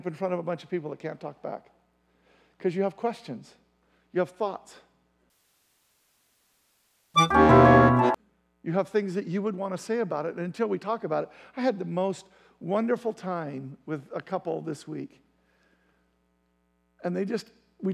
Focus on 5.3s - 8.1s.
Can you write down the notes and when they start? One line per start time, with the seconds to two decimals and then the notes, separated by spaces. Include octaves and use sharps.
7.17 E3 D6
7.30 D#2 C#4 G4
7.49 B2 E4 F4
7.65 C#5
7.99 B2 A5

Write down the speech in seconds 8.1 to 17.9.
You have things that you would want to say about it. And until we talk about it, I had the most wonderful time with a couple this week. And they just, we